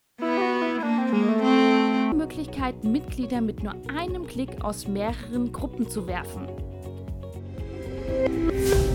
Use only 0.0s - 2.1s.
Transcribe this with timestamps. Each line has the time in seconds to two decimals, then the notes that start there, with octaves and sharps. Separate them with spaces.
0.21 B3 E4
0.37 G4
0.42 F#4
0.62 E4
0.82 A#3 D4
0.98 C4
1.13 G#3 A#3
1.29 A3
1.43 C4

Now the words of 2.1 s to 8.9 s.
Möglichkeit, Mitglieder mit nur einem Klick aus mehreren Gruppen zu werfen.